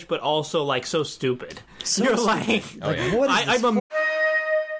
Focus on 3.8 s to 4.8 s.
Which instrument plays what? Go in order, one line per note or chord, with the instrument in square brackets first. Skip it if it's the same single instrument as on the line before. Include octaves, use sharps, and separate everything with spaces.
[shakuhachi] D#5